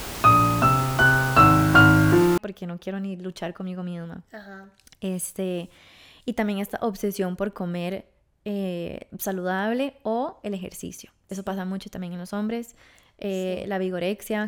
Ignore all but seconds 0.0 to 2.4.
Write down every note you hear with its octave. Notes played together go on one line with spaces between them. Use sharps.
A#1 D#6
C3 E6
C3 F#6
G#1 E6
G#1 F6
F3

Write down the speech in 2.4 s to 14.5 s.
porque no quiero ni luchar conmigo misma. Este, y también esta obsesión por comer eh, saludable o el ejercicio. Eso pasa mucho también en los hombres. Eh, la vigorexia,